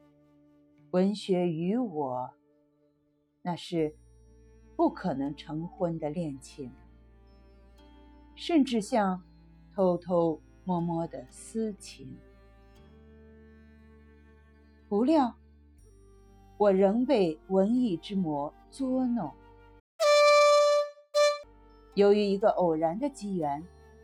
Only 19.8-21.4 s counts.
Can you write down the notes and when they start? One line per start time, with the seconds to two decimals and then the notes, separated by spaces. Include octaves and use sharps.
20.00 E5
20.03 D5
21.14 D5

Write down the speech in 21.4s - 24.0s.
由于一个偶然的机缘，